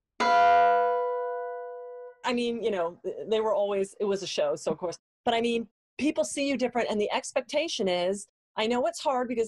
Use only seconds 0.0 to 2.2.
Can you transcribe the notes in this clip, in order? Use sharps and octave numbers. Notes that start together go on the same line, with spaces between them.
B4 F5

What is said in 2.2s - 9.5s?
I mean, you know, they were always, it was a show, so of course, but I mean, people see you different and the expectation is I know it's hard because